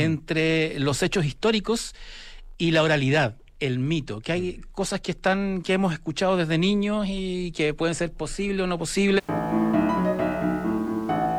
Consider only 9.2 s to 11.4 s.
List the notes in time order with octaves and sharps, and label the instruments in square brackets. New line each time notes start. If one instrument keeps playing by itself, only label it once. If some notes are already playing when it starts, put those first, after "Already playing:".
[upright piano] A1
A2
B1 E5
B5
F#3
D#5
B1 E5
B1
A2
A2
A1 F#5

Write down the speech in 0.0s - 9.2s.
entre los hechos históricos y la oralidad, el mito, que hay cosas que están, que hemos escuchado desde niños y que pueden ser posible o no posible.